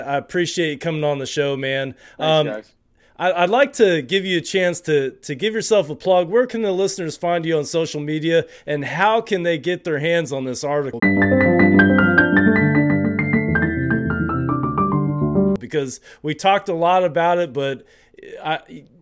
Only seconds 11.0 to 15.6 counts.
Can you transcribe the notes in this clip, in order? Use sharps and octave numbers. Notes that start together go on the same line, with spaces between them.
G2 B6
G2 A6
C4
B6
F3
G2 B6
G2 G6
C4
F3 F6
D4 G6
G2 A6
A3
B6
D3
D4 B6
G2 B6
A3 B6
D3 C7
A3 B6
E2
G6
E3 A6
C3
A3 G6
E2
F6
E3
C3 E6
D4 D6
D2 D6
G3 D6
D3 C6
D4
D2
G3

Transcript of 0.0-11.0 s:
I appreciate you coming on the show, man. Thanks, Um, guys. I'd like to give you a chance to to give yourself a plug. Where can the listeners find you on social media, and how can they get their hands on this article?